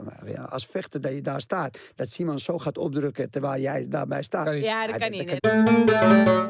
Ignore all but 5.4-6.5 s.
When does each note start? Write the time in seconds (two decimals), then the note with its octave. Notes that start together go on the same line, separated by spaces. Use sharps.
5.44 A3
5.66 A#3
5.88 A3
6.02 F#3
6.10 G3
6.26 F#3